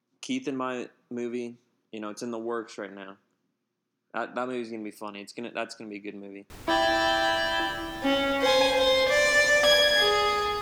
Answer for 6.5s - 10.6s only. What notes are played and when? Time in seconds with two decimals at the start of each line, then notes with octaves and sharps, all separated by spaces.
6.68 E4 D5 G5
8.03 C#4
8.42 C5 G#5
8.75 C5
9.09 D5
9.67 G#6
9.98 G#4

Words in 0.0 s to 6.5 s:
Keith in my movie, you know, it's in the works right now. That that movie's gonna be funny. It's gonna that's gonna be a good movie.